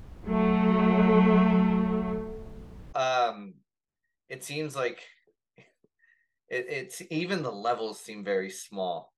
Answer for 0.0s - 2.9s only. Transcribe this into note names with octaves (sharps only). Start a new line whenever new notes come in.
F#3 A3